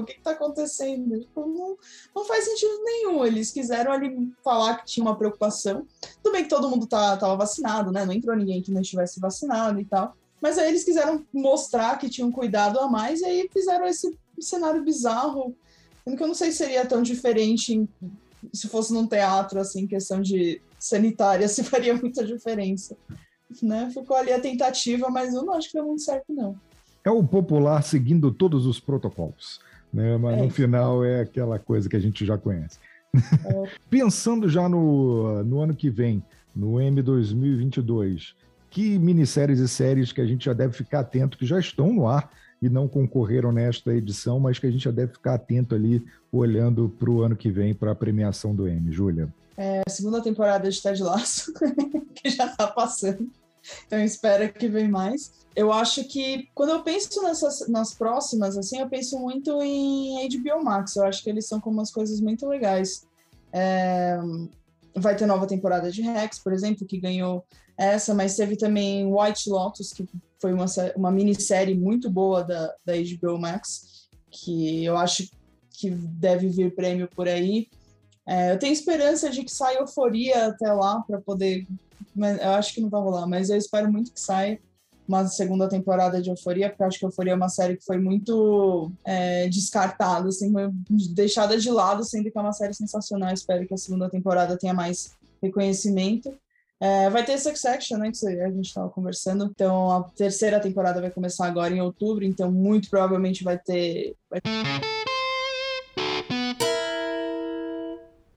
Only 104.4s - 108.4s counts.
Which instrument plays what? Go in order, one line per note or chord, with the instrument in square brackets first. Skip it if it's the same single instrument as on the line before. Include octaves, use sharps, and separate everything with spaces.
[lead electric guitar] A3
C#3
A4
C5
F#4 A4
B3
[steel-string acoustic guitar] E4 A#4